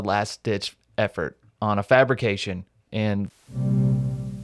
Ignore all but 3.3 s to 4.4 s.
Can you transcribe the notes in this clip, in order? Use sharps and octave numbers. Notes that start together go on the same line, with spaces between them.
A#1 C3 G3